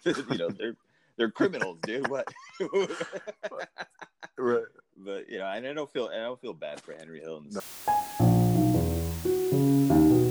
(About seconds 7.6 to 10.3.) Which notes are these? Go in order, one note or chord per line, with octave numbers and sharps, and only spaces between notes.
G#5
A#1
B1
E2
F#4
C#3
D#2
B2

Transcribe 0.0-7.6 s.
But, you know, they're they're criminals, dude. What? right, but you know, and I don't feel. I don't feel bad for Henry Hill in the No.